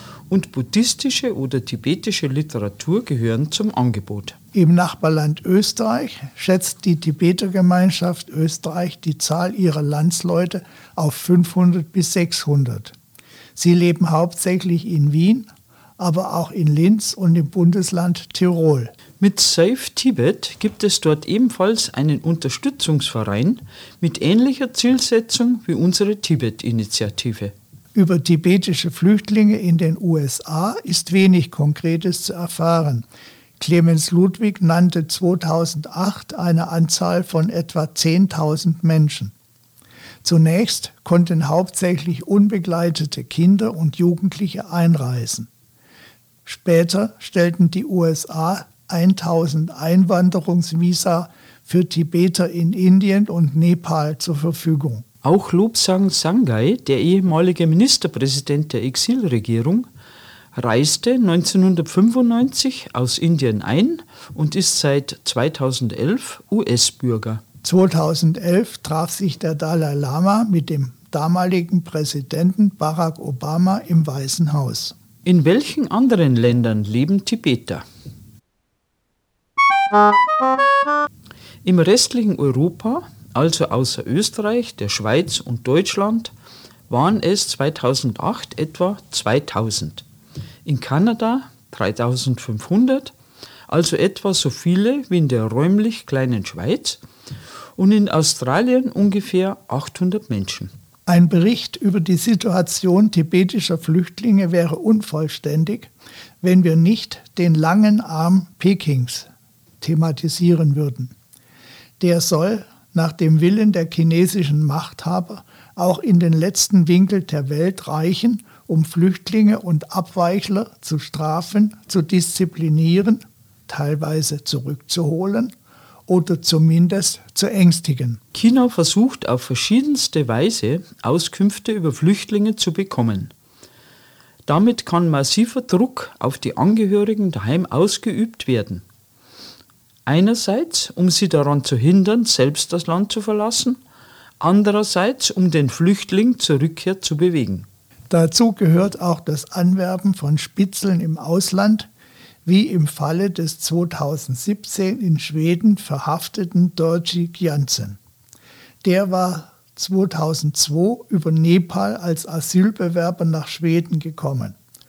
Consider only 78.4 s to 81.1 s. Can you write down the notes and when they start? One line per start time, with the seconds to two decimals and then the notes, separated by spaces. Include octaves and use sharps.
79.58 C#6
79.70 G5
79.92 G#3
80.12 B5
80.28 D#5
80.41 C4
80.58 C#5
80.86 D4